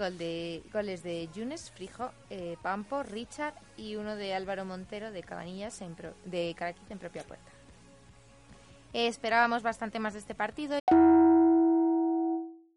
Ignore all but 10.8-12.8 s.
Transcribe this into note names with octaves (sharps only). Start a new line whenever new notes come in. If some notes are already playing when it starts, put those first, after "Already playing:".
E4 F#5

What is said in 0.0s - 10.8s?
gol de, goles de Yunes, Frijo, eh, Pampo, Richard y uno de Álvaro Montero de Cabanillas en pro- de Caraquiz en propia puerta. Eh, esperábamos bastante más de este partido,